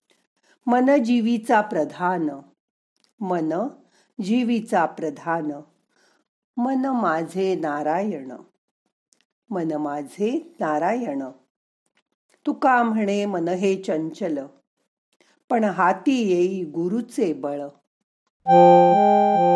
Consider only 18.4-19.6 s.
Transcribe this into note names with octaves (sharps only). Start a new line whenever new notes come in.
F3 G5
G#3
F3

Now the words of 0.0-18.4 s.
मन जीवीचा प्रधान. मन जीवीचा प्रधान. मन माझे नारायण. मन माझे नारायण. तुका म्हणे मन हे चंचल पण हाती येई गुरुचे बळ.